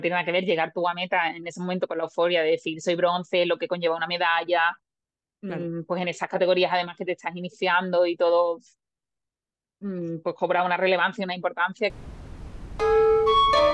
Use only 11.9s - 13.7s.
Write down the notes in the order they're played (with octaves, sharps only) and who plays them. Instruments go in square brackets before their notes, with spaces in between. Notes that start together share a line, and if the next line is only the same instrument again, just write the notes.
[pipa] G#4 [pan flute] A4
[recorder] C#6
[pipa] D#4 D5 [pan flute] E5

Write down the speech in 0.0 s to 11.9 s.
tiene nada que ver llegar tú a meta en ese momento con la euforia de decir soy bronce, lo que conlleva una medalla, mm, pues en esas categorías además que te estás iniciando y todo, mm, pues cobra una relevancia, una importancia